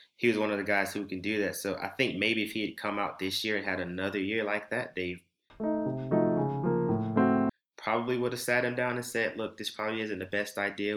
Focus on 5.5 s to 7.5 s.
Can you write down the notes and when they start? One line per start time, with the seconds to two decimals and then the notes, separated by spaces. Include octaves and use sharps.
5.60 A3 D#4
5.86 C3
6.11 F3 A3 D#4 F#4
6.37 C#3
6.63 F3 A#3
6.89 A2
7.16 A3 C4 F#4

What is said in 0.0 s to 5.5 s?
he was one of the guys who can do that. So I think maybe if he had come out this year and had another year like that, they